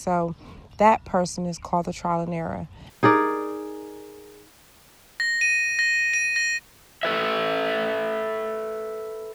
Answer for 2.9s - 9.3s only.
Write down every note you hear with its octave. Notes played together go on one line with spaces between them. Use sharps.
D#4 G#4 A#4 D5
A#6
D#7
A#6
D#7
A#6
A4 B4 E5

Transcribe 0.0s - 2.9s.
So that person is called the trial and error.